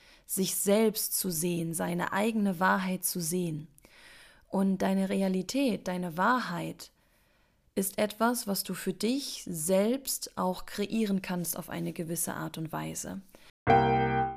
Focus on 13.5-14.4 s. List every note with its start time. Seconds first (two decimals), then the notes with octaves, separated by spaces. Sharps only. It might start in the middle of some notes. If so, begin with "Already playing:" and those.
13.67 C2 A#3 G5